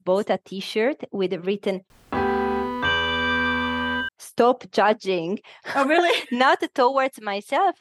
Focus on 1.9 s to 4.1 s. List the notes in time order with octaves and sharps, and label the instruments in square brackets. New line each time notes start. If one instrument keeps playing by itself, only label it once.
[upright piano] D2 G4 G#5 [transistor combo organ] B3
[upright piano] E2 [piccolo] D6 [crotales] G6 F#7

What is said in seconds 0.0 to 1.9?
bought a t-shirt with written